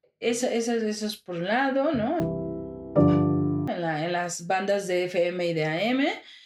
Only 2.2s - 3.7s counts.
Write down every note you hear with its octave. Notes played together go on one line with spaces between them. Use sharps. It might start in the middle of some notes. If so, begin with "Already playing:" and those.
Already playing: C2 C3 E3 E5
G2 D3 F3 D5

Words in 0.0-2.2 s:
Eso, es por un lado, ¿no?